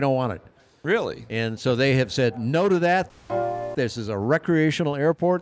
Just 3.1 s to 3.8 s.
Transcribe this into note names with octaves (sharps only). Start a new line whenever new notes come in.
A#2 G3 A#3 D4 F4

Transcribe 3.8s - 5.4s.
This is a recreational airport.